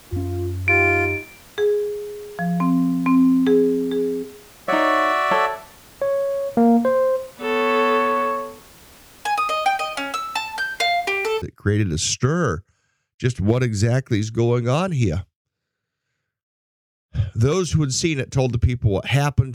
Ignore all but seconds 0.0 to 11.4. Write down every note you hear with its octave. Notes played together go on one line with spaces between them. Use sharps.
F#2 C#4 F4
D#4 F4 G4 D7
G#4
F3
C4
C4
G#4
G#4
D#4 F#4 C#5 D5 E5
A4 C#5 A5
C#5
A#3
C5
B3 A4 C#5
G#5
D#6
D#5
G5
D#5
C#4
E6
A5
G6
F5
G4
A4